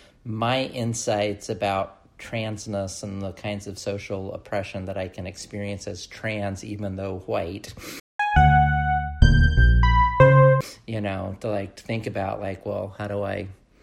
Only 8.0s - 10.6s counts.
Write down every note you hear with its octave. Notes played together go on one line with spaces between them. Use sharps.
G#5
D2 F#5
D#1 D2 A#2 G6
A#1
B5
C#3 C5